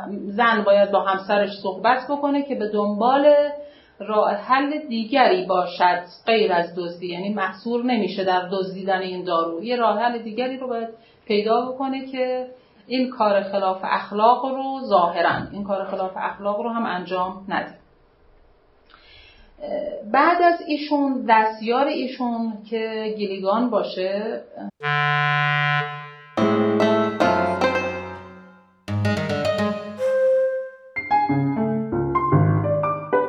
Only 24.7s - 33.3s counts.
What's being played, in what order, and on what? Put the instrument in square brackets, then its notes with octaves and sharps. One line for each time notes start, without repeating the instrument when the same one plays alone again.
[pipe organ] D3
[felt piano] A2 G#3 [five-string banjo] C4 E4
[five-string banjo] A3 E5
[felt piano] F#2 F6 [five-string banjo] F3 A3 F4
[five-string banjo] C4 C5
C5
[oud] G#2
G#3
D#3
D3
D#5
G#3
[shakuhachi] C5
[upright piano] C7
G#5
C#3
A3
C#2
C6
G#1
D5
D6
B4